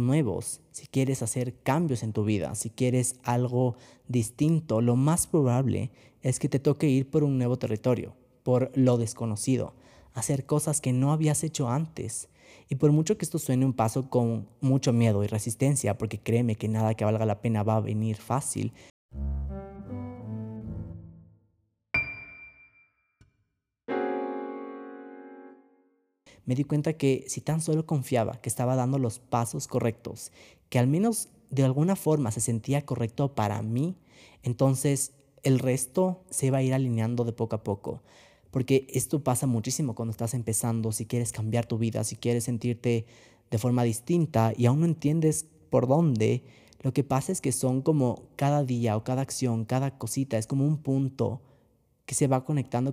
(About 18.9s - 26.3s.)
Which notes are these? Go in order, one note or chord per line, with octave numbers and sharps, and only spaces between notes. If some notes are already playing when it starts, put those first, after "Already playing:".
C#2
G3
G2 B3
A2 A3
G#1 E2
D7
A#3 C4 C#4 F#4 G#4